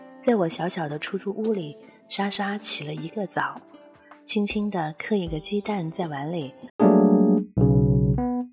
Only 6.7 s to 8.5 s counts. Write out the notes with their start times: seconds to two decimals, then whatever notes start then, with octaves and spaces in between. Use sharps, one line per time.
6.80 F#3 G3 A3 A#3 D4 G#4
7.57 B1 C#3
8.18 B3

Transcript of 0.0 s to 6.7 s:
在我小小的出租屋里，莎莎起了一个早。轻轻地嗑一个鸡蛋在碗里，